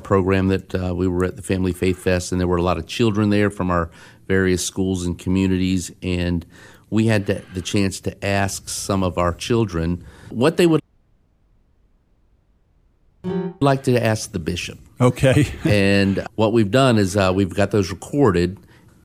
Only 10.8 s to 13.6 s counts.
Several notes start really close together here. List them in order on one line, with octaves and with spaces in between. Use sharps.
F#3 F3 G4